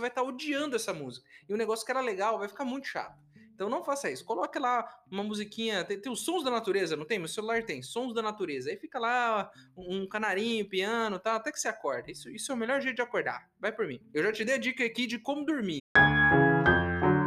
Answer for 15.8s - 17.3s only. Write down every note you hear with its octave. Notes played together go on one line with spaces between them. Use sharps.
D2 G#6
C#3 E3
F2 G6
D3 F#3